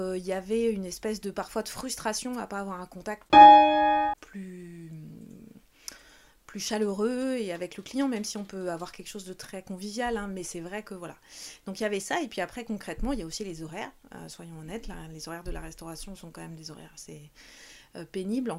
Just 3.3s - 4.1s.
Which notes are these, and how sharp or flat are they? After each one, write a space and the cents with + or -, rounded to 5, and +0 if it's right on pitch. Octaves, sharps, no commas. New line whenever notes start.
D#4 -30 G#5 +0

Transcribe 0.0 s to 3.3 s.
il y avait une espèce de parfois de frustration à pas avoir un contact